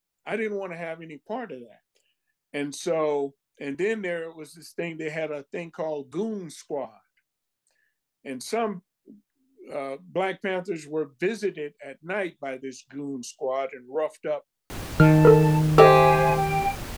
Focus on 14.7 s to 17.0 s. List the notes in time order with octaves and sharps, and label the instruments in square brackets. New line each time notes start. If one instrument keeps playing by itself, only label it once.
[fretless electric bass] D#3 [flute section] A5 [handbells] F6
[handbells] A4 A#4
[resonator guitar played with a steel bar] G4 [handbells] A4 D#5 [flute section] C5 E5 G#5
[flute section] G5